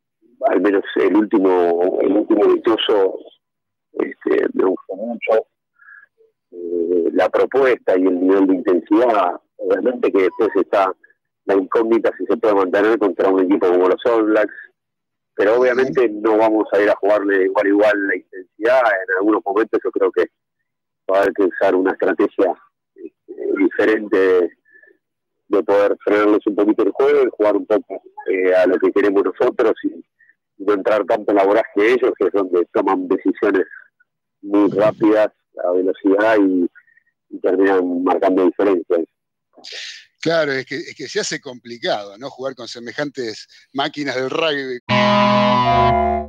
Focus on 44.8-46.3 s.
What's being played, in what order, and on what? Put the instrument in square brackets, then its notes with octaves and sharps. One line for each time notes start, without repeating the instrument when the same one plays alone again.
[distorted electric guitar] B2 [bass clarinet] G#3 [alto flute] B5
[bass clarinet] D2 [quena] F5